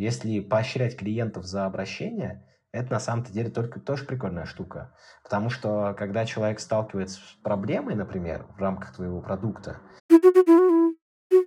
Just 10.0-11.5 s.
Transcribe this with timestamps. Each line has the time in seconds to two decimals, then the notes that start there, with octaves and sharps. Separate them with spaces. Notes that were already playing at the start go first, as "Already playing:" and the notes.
10.10 E4
10.23 F#4
10.35 F#4
10.47 E4
10.58 F#4
10.70 E4
11.31 F#4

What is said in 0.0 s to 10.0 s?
Если поощрять клиентов за обращение, это на самом-то деле только тоже прикольная штука. Потому что когда человек сталкивается с проблемой, например, в рамках твоего продукта,